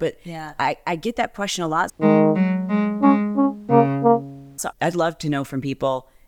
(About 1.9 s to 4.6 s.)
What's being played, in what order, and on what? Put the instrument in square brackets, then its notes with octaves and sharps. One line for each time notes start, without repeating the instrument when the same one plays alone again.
[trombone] D#3 [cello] G#3
[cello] F#3
G#3
[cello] G#3 [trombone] C#4
[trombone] C#4
[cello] C#3 [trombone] A#3
[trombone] A#3